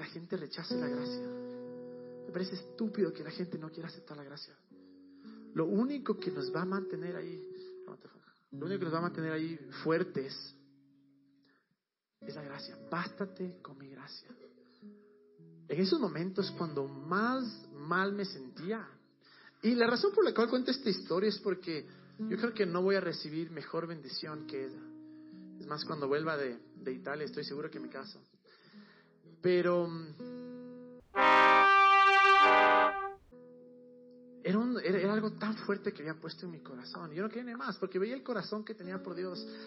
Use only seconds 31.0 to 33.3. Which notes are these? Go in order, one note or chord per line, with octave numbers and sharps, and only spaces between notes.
G3 C4 D#4 G4
G#3 B3 D4